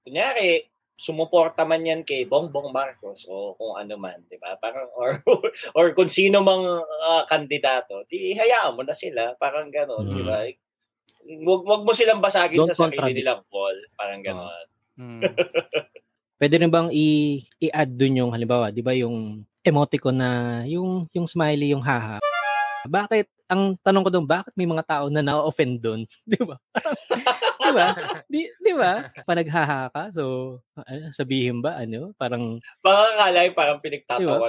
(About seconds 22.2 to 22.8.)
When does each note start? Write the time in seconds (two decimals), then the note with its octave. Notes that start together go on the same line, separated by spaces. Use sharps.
22.21 D5
22.32 F5
22.42 G#5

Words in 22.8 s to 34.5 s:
Bakit ang tanong ko doon, bakit may mga tao na na-offend doon? 'Di ba? 'Di ba? Di, 'di ba? Pa naghaha ka, so ano, sabihin ba ano, parang Baka akala yung parang pinagtatawanan Diba?